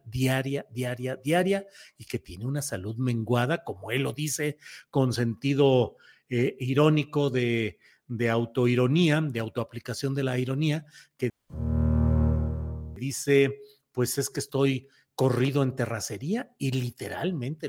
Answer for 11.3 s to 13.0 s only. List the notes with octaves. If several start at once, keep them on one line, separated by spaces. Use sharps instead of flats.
D#2 A#2